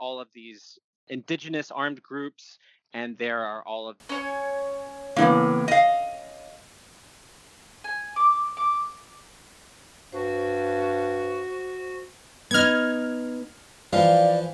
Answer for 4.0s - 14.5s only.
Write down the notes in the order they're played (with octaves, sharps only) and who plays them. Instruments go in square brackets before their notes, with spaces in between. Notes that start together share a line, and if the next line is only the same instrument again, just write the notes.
[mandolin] C#4 C#5
[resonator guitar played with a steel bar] A2 A#3 [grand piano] C#3 E3 B3
[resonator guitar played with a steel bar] D#5 F5 [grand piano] D#7
[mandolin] G#5
D6
D6
[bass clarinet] G2 [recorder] F#4 [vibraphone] C5
[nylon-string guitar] B3 D#4 [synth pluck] F6 G#6
[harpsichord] E3 F3 [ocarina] D5 [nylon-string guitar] F5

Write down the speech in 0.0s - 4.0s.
all of these indigenous armed groups and there are all of